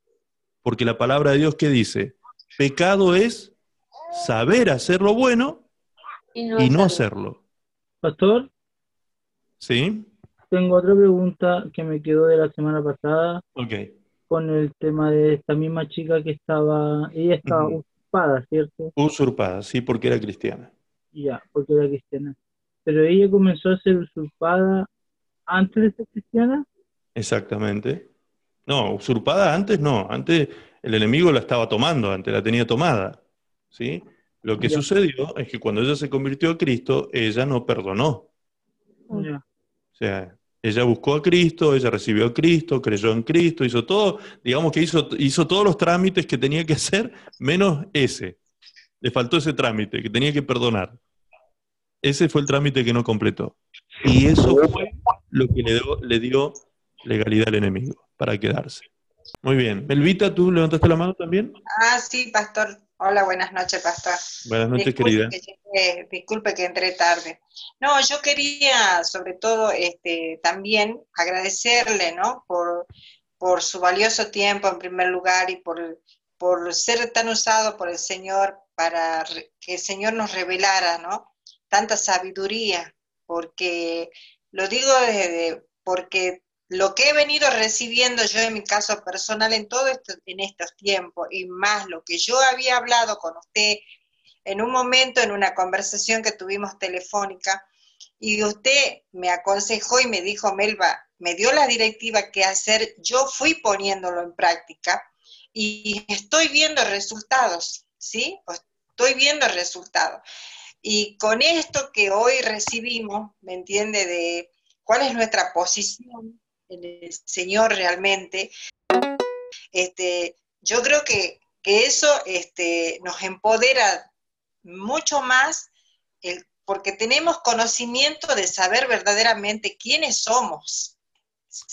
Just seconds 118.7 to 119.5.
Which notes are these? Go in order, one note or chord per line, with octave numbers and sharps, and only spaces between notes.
F#3 B3
C#4
B4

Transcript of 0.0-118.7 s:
Porque la palabra de Dios que dice, pecado es saber hacer lo bueno y no, hacerlo. Pastor. Sí. Tengo otra pregunta que me quedó de la semana pasada. Ok. Con el tema de esta misma chica que estaba, ella estaba usurpada, ¿cierto? Usurpada, sí, porque era cristiana. Ya, porque era cristiana. Pero ella comenzó a ser usurpada antes de ser cristiana. Exactamente. No, usurpada antes no, antes el enemigo la estaba tomando, antes la tenía tomada. ¿sí? Lo que sucedió es que cuando ella se convirtió a Cristo, ella no perdonó. Ya. O sea, ella buscó a Cristo, ella recibió a Cristo, creyó en Cristo, hizo todo, digamos que hizo, hizo todos los trámites que tenía que hacer, menos ese. Le faltó ese trámite, que tenía que perdonar. Ese fue el trámite que no completó. Y eso fue lo que le dio, le dio legalidad al enemigo para quedarse. Muy bien. Melvita, ¿tú levantaste la mano también? Ah, sí, pastor. Hola, buenas noches, pastor. Buenas noches, querida. disculpe que entré tarde. No, yo quería sobre todo este, también agradecerle, ¿no? Por, por su valioso tiempo en primer lugar y por, por ser tan usado por el Señor para que el Señor nos revelara, ¿no? Tanta sabiduría, porque lo digo desde, porque lo que he venido recibiendo yo en mi caso personal en todo en estos tiempos y más lo que yo había hablado con usted en un momento en una conversación que tuvimos telefónica y usted me aconsejó y me dijo, Melba, me dio la directiva que hacer, yo fui poniéndolo en práctica y estoy viendo resultados, ¿sí? Estoy viendo resultados. Y con esto que hoy recibimos, ¿me entiende? De cuál es nuestra posición en el Señor realmente,